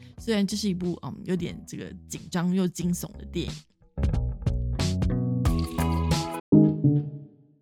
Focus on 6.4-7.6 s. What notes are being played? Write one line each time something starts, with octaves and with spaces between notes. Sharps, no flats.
D#3 G#3 D#4
D3